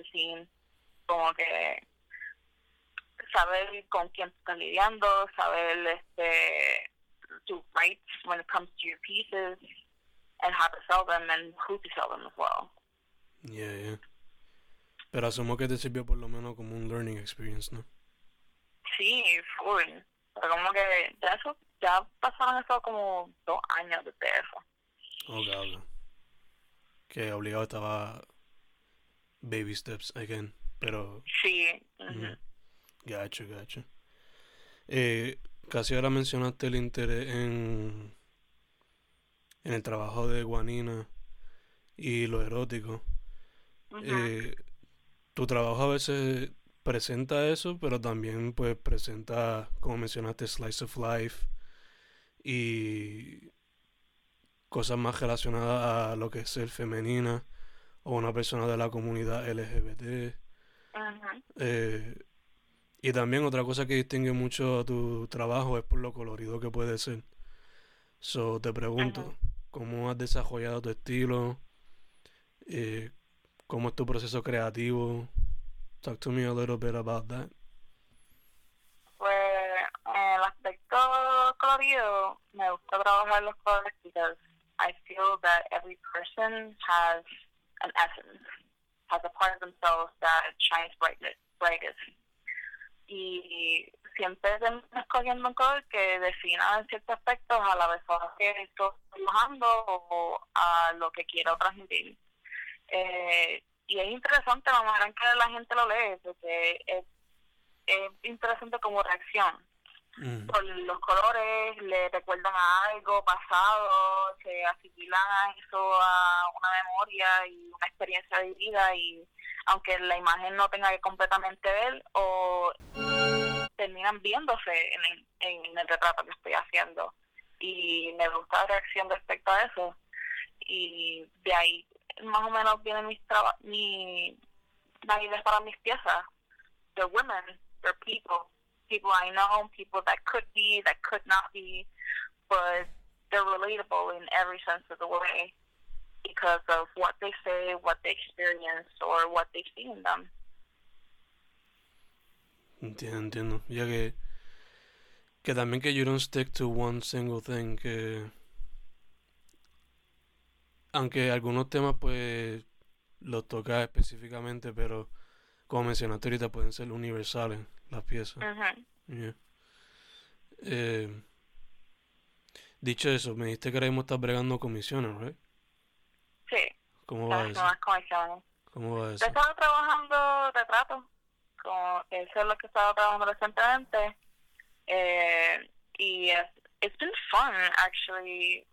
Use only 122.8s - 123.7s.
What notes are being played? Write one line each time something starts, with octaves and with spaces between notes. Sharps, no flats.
C#3 A3 C#5 G5 C#6 F6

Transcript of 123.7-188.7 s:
terminan viéndose en el, en el retrato que estoy haciendo. Y me gusta la reacción respecto a eso. Y de ahí más o menos vienen mis traba mi ideas para mis piezas. They're women they're people people I know people that could be that could not be but they're relatable in every sense of the way because of what they say what they experience or what they see in them entiendo, entiendo. Ya que, que también que you don't stick to one single thing, que aunque algunos temas pues los tocas específicamente, pero como mencionaste ahorita pueden ser universales las piezas. Yeah. Eh, dicho eso, me dijiste que ahora mismo estás bregando comisiones, ¿right? sí ¿Cómo va las eso? nuevas comisiones ¿Cómo va Yo eso? estaba trabajando retrato, como eso es lo que estaba trabajando recientemente, eh, y es, it's been fun actually